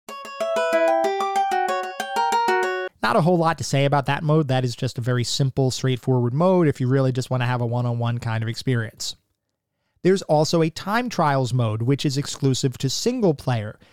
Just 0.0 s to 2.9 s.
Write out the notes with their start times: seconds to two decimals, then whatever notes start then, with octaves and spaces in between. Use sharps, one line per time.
0.09 C#5
0.25 C#5
0.40 E5
0.56 B4
0.73 E4
0.88 G5
1.04 G4
1.20 D6
1.36 G5
1.51 F#4
1.68 C#5
1.83 C#5
2.00 G5
2.16 A#4
2.32 A#4
2.48 F#4
2.63 C#5